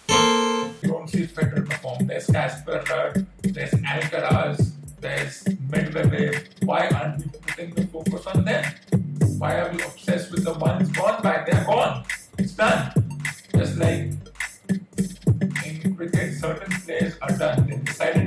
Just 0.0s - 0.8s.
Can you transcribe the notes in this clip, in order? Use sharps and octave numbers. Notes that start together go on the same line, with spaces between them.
A#3 C4 A4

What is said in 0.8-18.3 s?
don't see Federer perform? There's Casper there's Alcaraz, there's Medvedev. Why aren't we putting the focus on them? Why are we obsessed with the ones gone by? They're gone. It's done. Just like in cricket, certain players are done. They decided